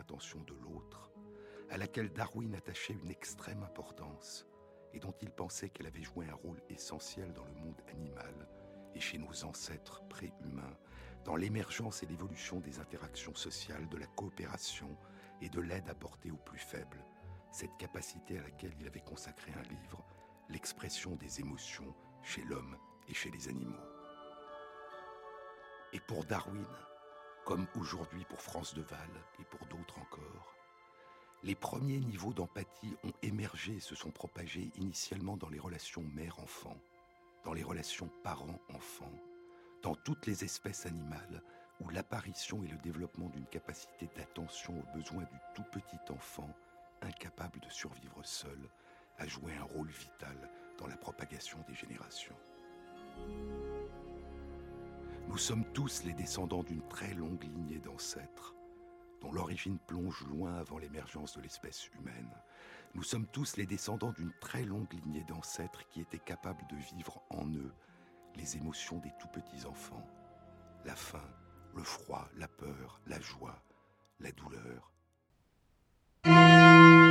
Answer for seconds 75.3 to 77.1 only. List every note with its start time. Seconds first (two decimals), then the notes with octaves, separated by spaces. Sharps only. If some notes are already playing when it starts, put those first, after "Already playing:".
76.26 E3 F4